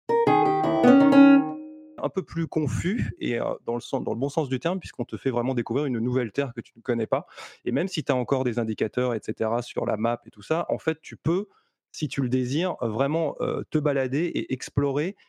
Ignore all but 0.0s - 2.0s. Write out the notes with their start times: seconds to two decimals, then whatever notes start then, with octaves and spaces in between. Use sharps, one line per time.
0.09 A#4
0.27 D#3 G#4
0.45 G4
0.63 D#2 E4
0.83 B3
0.87 C#4
1.00 D#3
1.12 C#4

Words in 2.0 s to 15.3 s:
un peu plus confus et dans le sens, dans le bon sens du terme puisqu'on te fait vraiment découvrir une nouvelle terre que tu ne connais pas. Et même si tu as encore des indicateurs, etc., sur la map et tout ça, en fait, tu peux si tu le désires, vraiment euh, te balader et explorer.